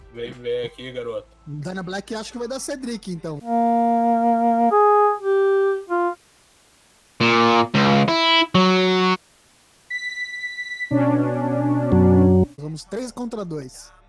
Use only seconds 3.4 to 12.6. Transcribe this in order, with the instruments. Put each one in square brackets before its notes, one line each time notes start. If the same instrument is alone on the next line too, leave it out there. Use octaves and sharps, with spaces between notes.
[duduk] A#3
G#4
G4
F4
[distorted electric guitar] A#2
C#2
E4
F#3
[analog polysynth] B6
B2 C#4 D4
[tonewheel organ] F#2 F#3